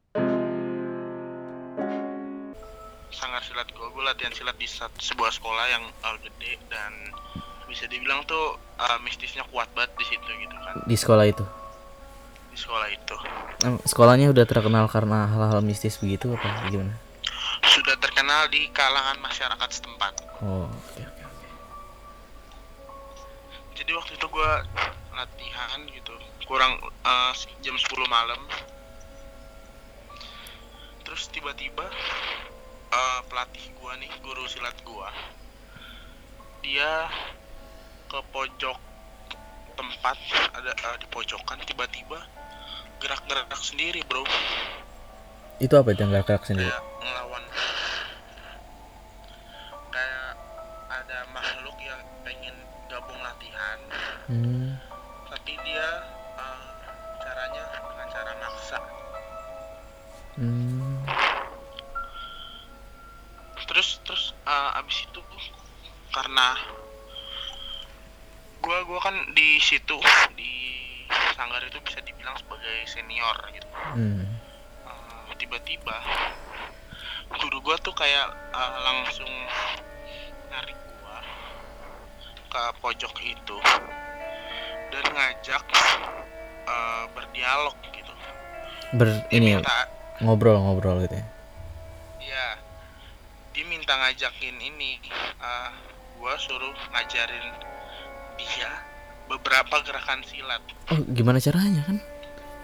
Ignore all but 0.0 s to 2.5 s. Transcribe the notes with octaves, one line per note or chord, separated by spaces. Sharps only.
C3 F3 G#3
G#3 C#4 F#4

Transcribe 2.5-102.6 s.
Sanggar silat gua, gua latihan silat di sebuah sekolah yang uh, gede dan bisa dibilang tuh uh, mistisnya kuat banget di situ gitu kan di sekolah itu. di sekolah itu Sekolahnya udah terkenal karena hal-hal mistis begitu apa gimana? sudah terkenal di kalangan masyarakat setempat Oh, oke oke oke. jadi waktu itu gua latihan gitu kurang uh, jam 10 malam terus tiba-tiba uh, pelatih gua nih guru silat gua dia ke pojok tempat ada uh, di pojokan tiba-tiba gerak-gerak sendiri bro Itu apa itu yang gerak-gerak sendiri? kayak ngelawan kayak ada makhluk yang pengen gabung latihan Hmm. tapi dia uh, caranya dengan cara maksa Hmm. Terus terus uh, abis itu karena gua gua kan di situ di sanggar itu bisa dibilang sebagai senior gitu Hmm. Uh, tiba-tiba guru gua tuh kayak uh, langsung narik gua ke pojok itu dan ngajak uh, berdialog gitu Ber dia ini minta ngobrol-ngobrol gitu ya. ya dia minta ngajakin ini uh, gua suruh ngajarin dia beberapa gerakan silat Oh, gimana caranya kan?